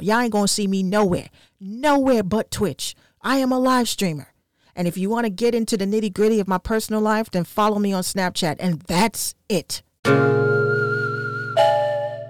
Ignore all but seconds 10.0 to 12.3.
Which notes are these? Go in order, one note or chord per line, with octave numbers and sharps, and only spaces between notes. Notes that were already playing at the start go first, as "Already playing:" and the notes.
A#2 C#3 G#3 F6
D5 E5 G#5